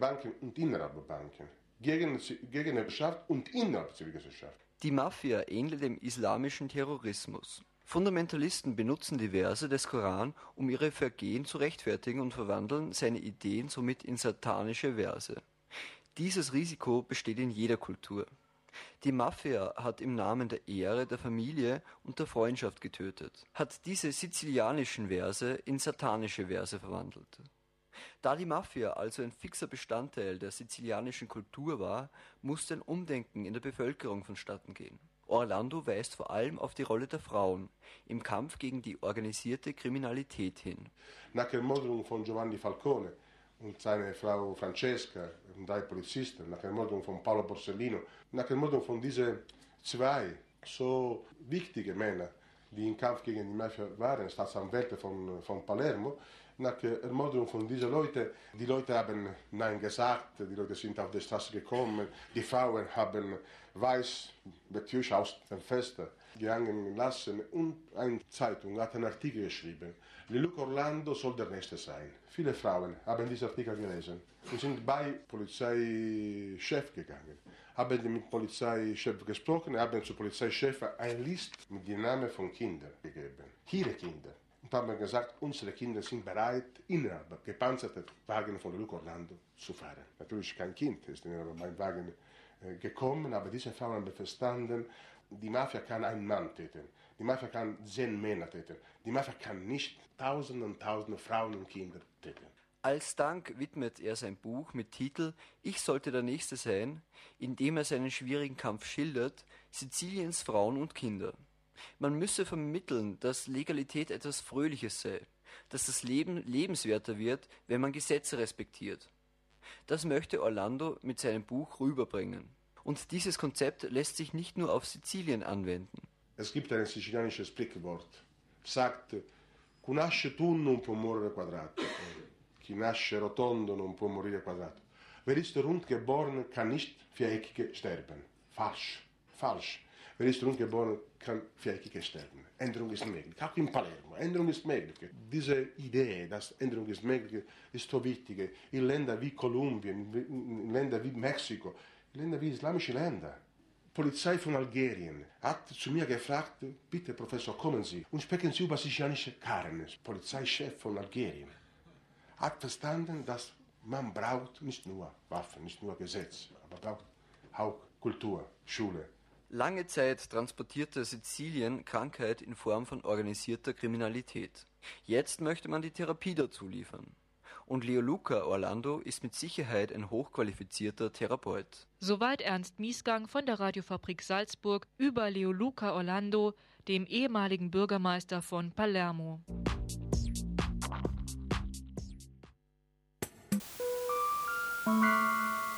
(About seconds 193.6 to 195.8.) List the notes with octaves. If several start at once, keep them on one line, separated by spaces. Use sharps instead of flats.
B4
D6
F6
A3 C#6 E6
C#6 D6 F6 F#6 B6 C7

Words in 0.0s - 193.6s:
Banken und innerhalb der Banken. Gegen, gegen die Wirtschaft und innerhalb der Zivilgesellschaft. Die Mafia ähnelt dem islamischen Terrorismus. Fundamentalisten benutzen die Verse des Koran, um ihre Vergehen zu rechtfertigen und verwandeln seine Ideen somit in satanische Verse. Dieses Risiko besteht in jeder Kultur. Die Mafia hat im Namen der Ehre, der Familie und der Freundschaft getötet, hat diese sizilianischen Verse in satanische Verse verwandelt. Da die Mafia also ein fixer Bestandteil der sizilianischen Kultur war, musste ein Umdenken in der Bevölkerung vonstatten gehen. Orlando weist vor allem auf die Rolle der Frauen im Kampf gegen die organisierte Kriminalität hin. Nach der Ermordung von Giovanni Falcone und seine Frau Francesca und drei Polizisten, nach der Ermordung von Paolo Borsellino, nach der Ermordung von diesen zwei so wichtigen Männern, die im Kampf gegen die Mafia waren, Staatsanwälte von, von Palermo, nach Ermordung von diesen Leuten, die Leute haben Nein gesagt, die Leute sind auf die Straße gekommen, die Frauen haben weiß Betüsch aus dem Fenster gegangen lassen und eine Zeitung hat einen Artikel geschrieben. Leluc Orlando soll der Nächste sein. Viele Frauen haben diesen Artikel gelesen und sind bei Polizeichef gegangen, haben mit Polizeichef gesprochen, haben zum Polizeichef eine Liste mit den Namen von Kindern gegeben. Ihre Kinder. Und haben gesagt, unsere Kinder sind bereit, innerhalb gepanzerte Wagen von Leluc Orlando zu fahren. Natürlich kein Kind ist in meinem Wagen äh, gekommen, aber diese Frauen haben verstanden, die Mafia kann einen Mann töten, die Mafia kann zehn Männer töten, die Mafia kann nicht tausende und tausende Frauen und Kinder töten. Als Dank widmet er sein Buch mit Titel Ich sollte der Nächste sein, in dem er seinen schwierigen Kampf schildert, Siziliens Frauen und Kinder. Man müsse vermitteln, dass Legalität etwas Fröhliches sei, dass das Leben lebenswerter wird, wenn man Gesetze respektiert. Das möchte Orlando mit seinem Buch rüberbringen. Und dieses Konzept lässt sich nicht nur auf Sizilien anwenden. Es gibt ein sizilianisches Sprichwort, sagt, chi nasce tu non può quadrato, chi nasce rotondo non può morire quadrato. Wer ist rund geboren, kann nicht viereckige sterben. Falsch. Falsch. Wer ist geboren, kann viereckige sterben. Änderung ist möglich. Auch in Palermo. Änderung ist möglich. Diese Idee, dass Änderung ist möglich, ist so wichtig. In Ländern wie Kolumbien, in Ländern wie Mexiko, in Ländern wie islamische Länder. Polizei von Algerien hat zu mir gefragt, bitte Professor, kommen Sie und sprechen Sie über sicherliche Karen, Polizeichef von Algerien. Hat verstanden, dass man braucht nicht nur Waffen, nicht nur Gesetz, aber braucht auch Kultur, Schule. Lange Zeit transportierte Sizilien Krankheit in Form von organisierter Kriminalität. Jetzt möchte man die Therapie dazu liefern. Und Leoluca Orlando ist mit Sicherheit ein hochqualifizierter Therapeut. Soweit Ernst Miesgang von der Radiofabrik Salzburg über Leoluca Orlando, dem ehemaligen Bürgermeister von Palermo.